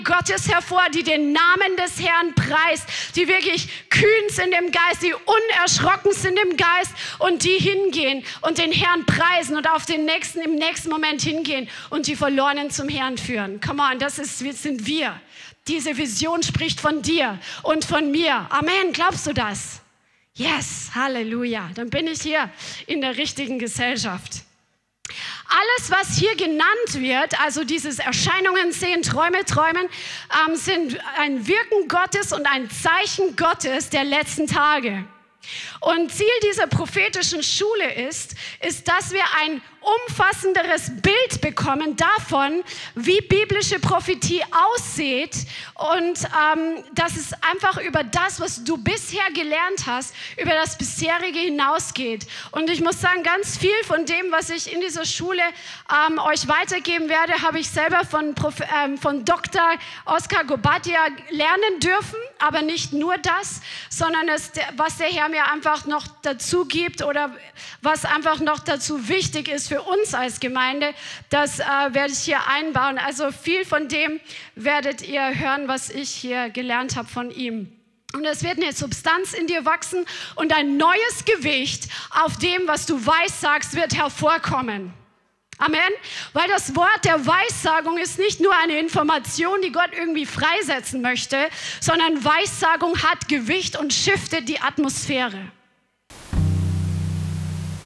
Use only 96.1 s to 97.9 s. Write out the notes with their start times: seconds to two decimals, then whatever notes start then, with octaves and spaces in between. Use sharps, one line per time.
96.33 F#2 D#3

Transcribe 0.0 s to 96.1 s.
Gottes hervor, die den Namen des Herrn preist, die wirklich kühn sind im Geist, die unerschrocken sind im Geist und die hingehen und den Herrn preisen und auf den nächsten, im nächsten Moment hingehen und die Verlorenen zum Herrn führen. Come on, das ist, sind wir. Diese Vision spricht von dir und von mir. Amen. Glaubst du das? Yes, Halleluja. Dann bin ich hier in der richtigen Gesellschaft. Alles, was hier genannt wird, also dieses Erscheinungen sehen, Träume träumen, ähm, sind ein Wirken Gottes und ein Zeichen Gottes der letzten Tage. Und Ziel dieser prophetischen Schule ist, ist, dass wir ein umfassenderes Bild bekommen davon, wie biblische Prophetie aussieht und ähm, dass es einfach über das, was du bisher gelernt hast, über das bisherige hinausgeht. Und ich muss sagen, ganz viel von dem, was ich in dieser Schule ähm, euch weitergeben werde, habe ich selber von, Prof, ähm, von Dr. Oskar Gobatia lernen dürfen, aber nicht nur das, sondern es, was der Herr mir einfach noch dazu gibt oder was einfach noch dazu wichtig ist für uns als Gemeinde, das äh, werde ich hier einbauen. Also viel von dem werdet ihr hören, was ich hier gelernt habe von ihm. Und es wird eine Substanz in dir wachsen und ein neues Gewicht auf dem, was du weißt, sagst, wird hervorkommen. Amen. Weil das Wort der Weissagung ist nicht nur eine Information, die Gott irgendwie freisetzen möchte, sondern Weissagung hat Gewicht und shiftet die Atmosphäre.